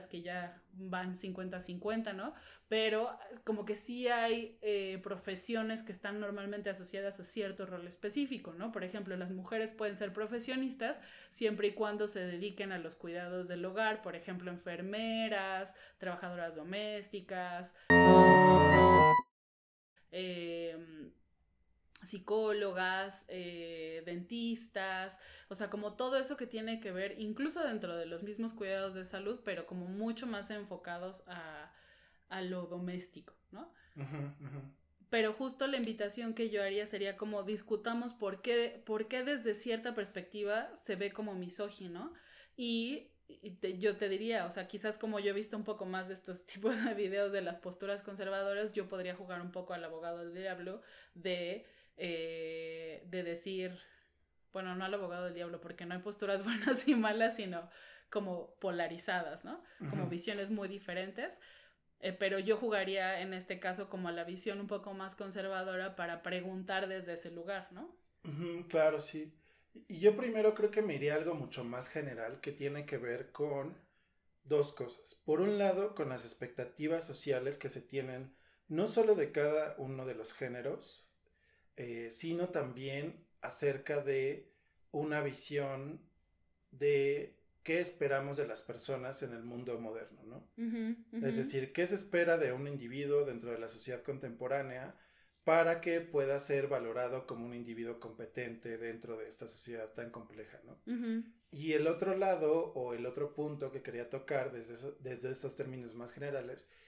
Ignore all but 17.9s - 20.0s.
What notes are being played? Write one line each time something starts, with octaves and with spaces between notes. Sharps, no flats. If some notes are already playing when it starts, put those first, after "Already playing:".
Already playing: F2 A#5
F#3
D3
F2
F#3 B5
D#3